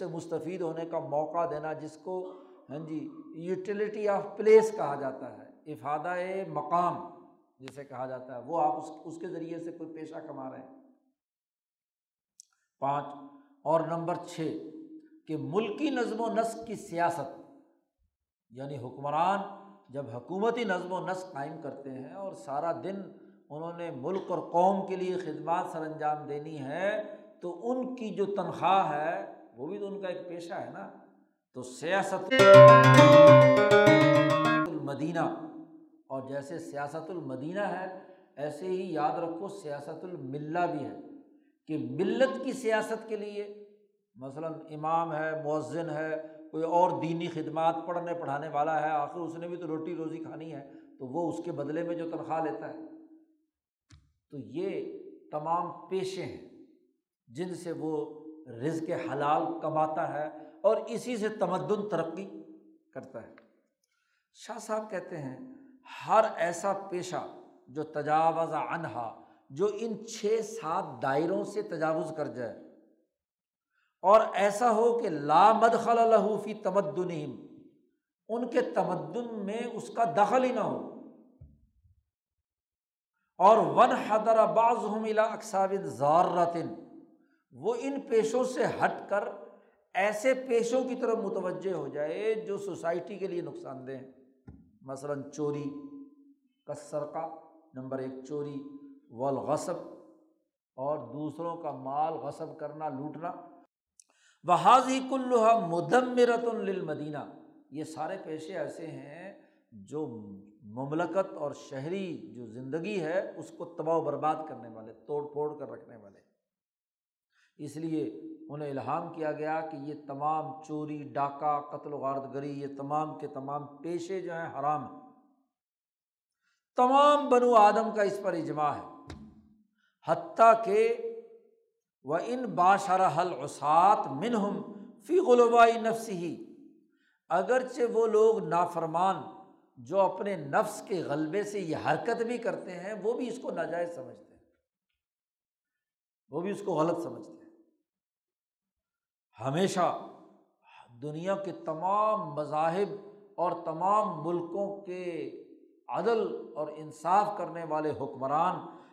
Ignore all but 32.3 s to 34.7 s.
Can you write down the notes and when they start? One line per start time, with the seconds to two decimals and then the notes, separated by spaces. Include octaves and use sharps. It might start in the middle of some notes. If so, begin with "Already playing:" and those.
Already playing: C4
32.39 G3
32.54 C3
32.68 A#3
32.84 C3
32.94 C4
32.97 D#3 D4
33.12 D#3
33.27 C3
33.41 C4
33.57 G#3
33.71 G#3
33.86 D3 D#4
34.01 D3
34.15 D3
34.30 D#3
34.45 A#3